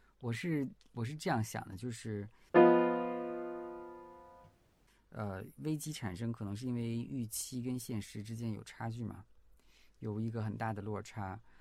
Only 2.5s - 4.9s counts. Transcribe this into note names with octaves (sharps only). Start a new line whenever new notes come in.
F3 B3 F4 D#5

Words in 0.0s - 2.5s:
我是我是这样想的，就是